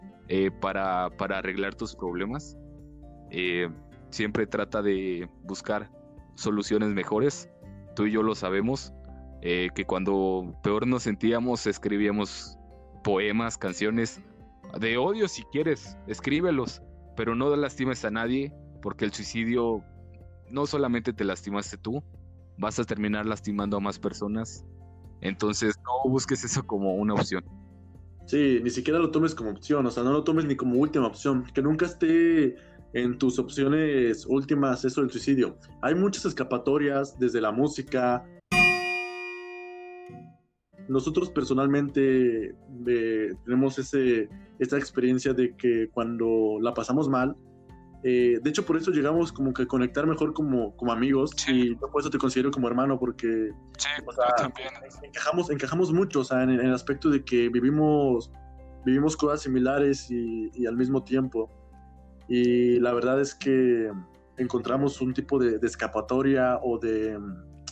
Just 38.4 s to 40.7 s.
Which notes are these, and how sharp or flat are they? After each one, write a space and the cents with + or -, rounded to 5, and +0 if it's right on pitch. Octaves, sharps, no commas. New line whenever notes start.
F4 +45 A#5 +40 D#6 -45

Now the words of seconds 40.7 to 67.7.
Nosotros personalmente eh, tenemos ese, esta experiencia de que cuando la pasamos mal, eh, de hecho, por eso llegamos como que a conectar mejor como, como amigos y por eso te considero como hermano porque Encajamos, encajamos mucho, o sea, en, el aspecto de que vivimos, vivimos cosas similares y, al mismo tiempo. Y la verdad es que encontramos un tipo de, escapatoria o de,